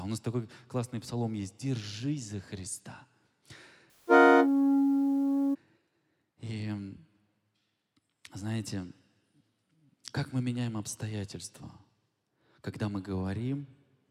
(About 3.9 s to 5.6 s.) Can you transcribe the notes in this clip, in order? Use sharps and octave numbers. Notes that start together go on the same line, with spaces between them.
C#4 F4 A#4 D#5 F#5